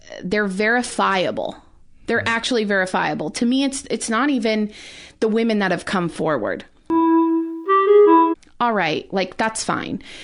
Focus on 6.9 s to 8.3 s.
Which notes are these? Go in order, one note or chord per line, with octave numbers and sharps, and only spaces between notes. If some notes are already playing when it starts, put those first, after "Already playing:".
Already playing: E4
G4
G#4
E4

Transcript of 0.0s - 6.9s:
they're verifiable. They're actually verifiable. To me it's it's not even the women that have come forward.